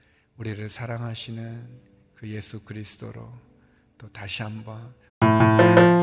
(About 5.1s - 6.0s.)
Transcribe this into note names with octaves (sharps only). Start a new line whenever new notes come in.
A2
A2
F3
F3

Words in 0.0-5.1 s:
우리를 사랑하시는 그 예수 그리스도로 또 다시 한번